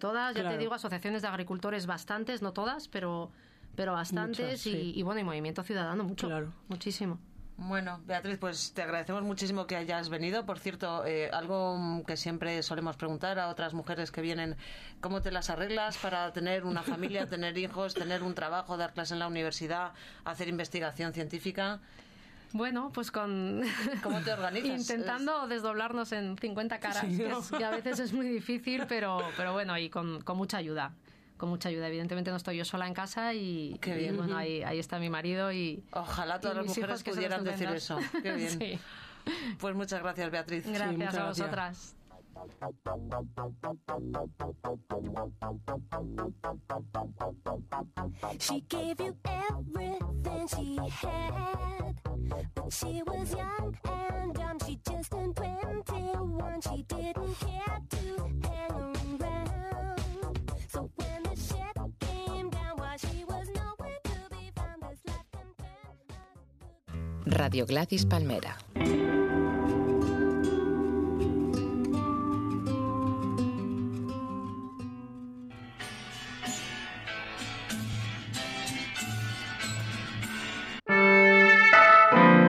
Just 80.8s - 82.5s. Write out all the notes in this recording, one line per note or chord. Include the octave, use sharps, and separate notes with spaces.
G3 A4
E5 A5 D#6 E6 F#6 B6
D3 F3 A#3 C4 B4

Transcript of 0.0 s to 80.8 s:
todas. Ya te digo asociaciones de agricultores bastantes no todas pero pero bastantes y, bueno, y movimiento ciudadano mucho, claro. muchísimo. Bueno, Beatriz, pues te agradecemos muchísimo que hayas venido. Por cierto, eh, algo que siempre solemos preguntar a otras mujeres que vienen, ¿cómo te las arreglas para tener una familia, tener hijos, tener un trabajo, dar clases en la universidad, hacer investigación científica? Bueno, pues con... ¿Cómo te organizas? Intentando desdoblarnos en 50 caras, que, a veces es muy difícil, pero, pero bueno, y con, con mucha ayuda con mucha ayuda. Evidentemente no estoy yo sola en casa y, bueno, ahí, ahí, está mi marido y... Ojalá todas las mujeres pudieran decir eso. Qué bien. Pues muchas gracias, Beatriz. Gracias a vosotras. She gave you everything she had, but she was young and dumb. She just turned 21. She didn't care to hang around. Radio Gladys Palmera.